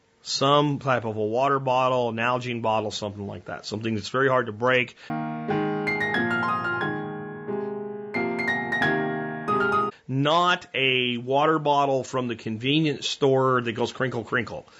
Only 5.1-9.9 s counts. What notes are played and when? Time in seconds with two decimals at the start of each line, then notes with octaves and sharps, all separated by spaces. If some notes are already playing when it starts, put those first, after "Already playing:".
Already playing: D#3 A#3
5.48 D#3 G#3
5.87 C7
6.01 A#6
6.14 A#2 F3 A#3 G#6
6.31 F6
6.43 C6
6.48 D#6
6.64 F6
6.81 D#3 G#3 G#6
7.47 C3 G#3
8.14 C3 F3 A#3 C7
8.39 C7
8.48 A#6
8.72 A#6
8.81 C3 D#3 A#3 G#6
9.48 C3 G#3 D#6
9.60 F6
9.72 D#6